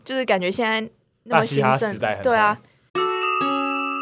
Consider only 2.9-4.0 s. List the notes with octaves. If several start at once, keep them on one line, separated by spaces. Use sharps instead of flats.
F#4 A4 D6 E6
D#6 E7
C#4